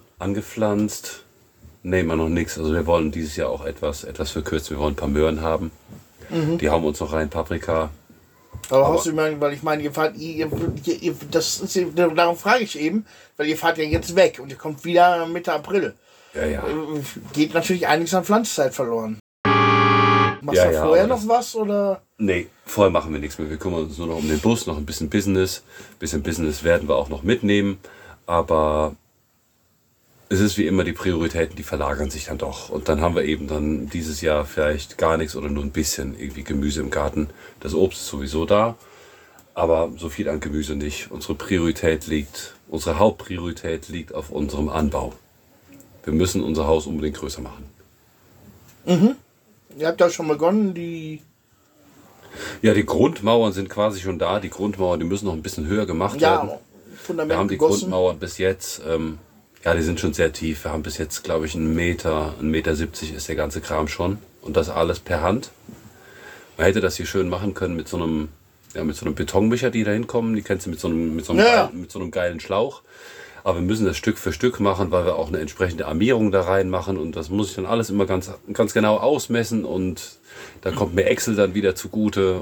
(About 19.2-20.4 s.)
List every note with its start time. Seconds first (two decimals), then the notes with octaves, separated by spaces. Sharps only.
19.45 A2 G3 C#4 D4 G#4